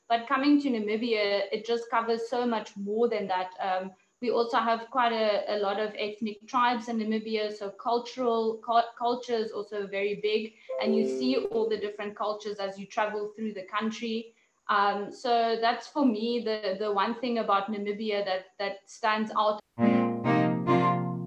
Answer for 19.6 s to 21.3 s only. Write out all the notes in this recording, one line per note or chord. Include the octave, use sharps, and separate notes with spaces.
A#2 G#3 C4
C3 F3 A#3 D#4
C3 F3 A#3 D4 F4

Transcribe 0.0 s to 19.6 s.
But coming to namibia it just covers so much more than that. Um, we also have quite a, a lot of ethnic tribes in namibia. So cultural cu- culture is also very big. And you see all the different cultures as you travel through the country um, so that's for me the the one thing about Namibia that that stands out